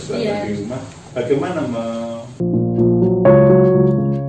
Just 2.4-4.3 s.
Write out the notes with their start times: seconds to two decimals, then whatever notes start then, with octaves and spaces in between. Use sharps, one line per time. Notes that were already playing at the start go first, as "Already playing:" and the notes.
Already playing: A#1
2.53 A#2
2.78 A#1
3.02 F#3
3.25 C#2 C#5
3.49 F#3
3.74 C#2
3.98 C#3